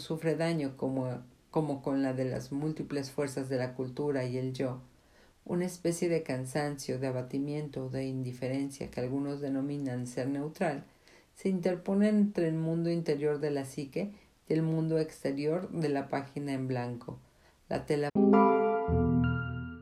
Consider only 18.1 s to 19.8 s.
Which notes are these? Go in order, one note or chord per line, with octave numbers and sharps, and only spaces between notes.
G#3 C4 G4
A4 F5 B5 D6 F6
E2 B2
F6